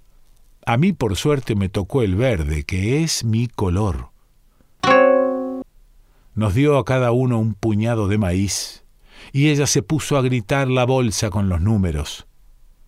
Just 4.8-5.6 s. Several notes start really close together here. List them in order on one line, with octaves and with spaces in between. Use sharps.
F#4 C4 C#5